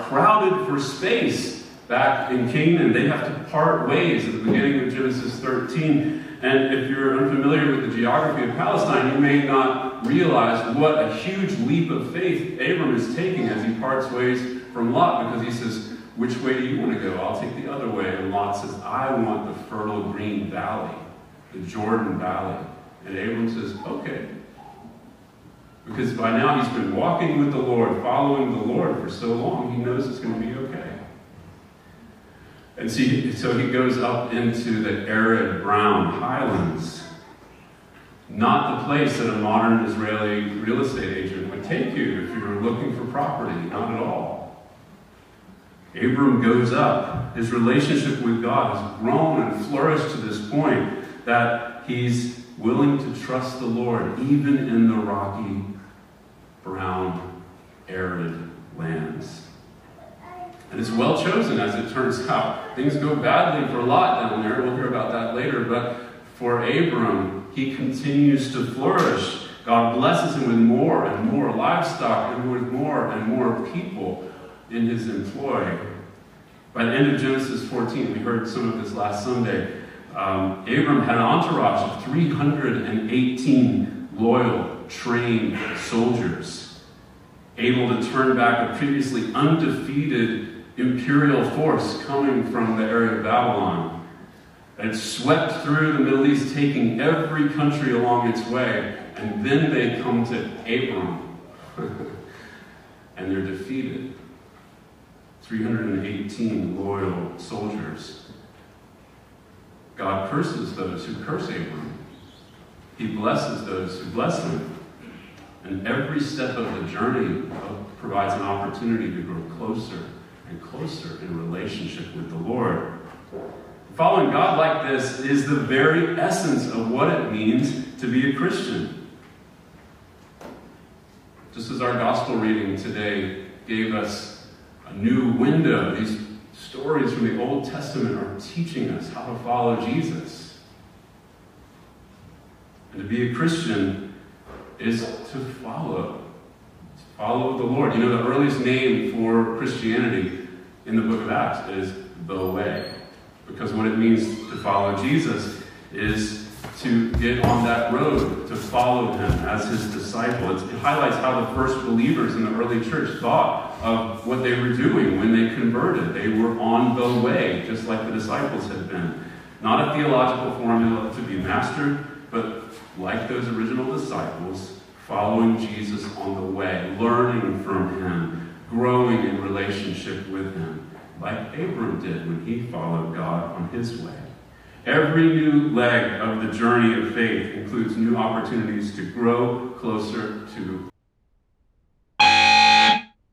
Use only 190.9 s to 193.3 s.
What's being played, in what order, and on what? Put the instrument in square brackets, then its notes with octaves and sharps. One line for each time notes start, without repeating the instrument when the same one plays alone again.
[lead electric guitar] A3 G#5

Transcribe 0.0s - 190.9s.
crowded for space back in Canaan. They have to part ways at the beginning of Genesis 13. And if you're unfamiliar with the geography of Palestine, you may not realize what a huge leap of faith Abram is taking as he parts ways from Lot because he says, Which way do you want to go? I'll take the other way. And Lot says, I want the fertile green valley, the Jordan Valley. And Abram says, Okay, Because by now he's been walking with the Lord, following the Lord for so long, he knows it's going to be okay. And see, so he goes up into the arid brown highlands. Not the place that a modern Israeli real estate agent would take you if you were looking for property. Not at all. Abram goes up. His relationship with God has grown and flourished to this point that he's willing to trust the Lord even in the rocky, brown, arid lands. And it's well chosen as it turns out. Things go badly for Lot down there. We'll hear about that later. But for Abram, he continues to flourish. God blesses him with more and more livestock and with more and more people in his employ. By the end of Genesis 14, we heard some of this last Sunday. Um, Abram had an entourage of 318 loyal, trained soldiers, able to turn back a previously undefeated imperial force coming from the area of Babylon. And swept through the Middle East, taking every country along its way. And then they come to Abram. and they're defeated. 318 loyal soldiers. God curses those who curse Abram. He blesses those who bless him. And every step of the journey uh, provides an opportunity to grow closer and closer in relationship with the Lord. Following God like this is the very essence of what it means to be a Christian. Just as our gospel reading today gave us new window, these stories from the Old Testament are teaching us how to follow Jesus. And to be a Christian is to follow. To follow the Lord. You know, the earliest name for Christianity in the book of Acts is the way. Because what it means to follow Jesus is to get on that road, to follow him as his disciple. It highlights how the first believers in the early church thought of what they were doing when they converted. They were on the way, just like the disciples had been. Not a theological formula to be mastered, but like those original disciples, following Jesus on the way, learning from him, growing in relationship with him, like Abram did when he followed God on his way. Every new leg of the journey of faith includes new opportunities to grow closer to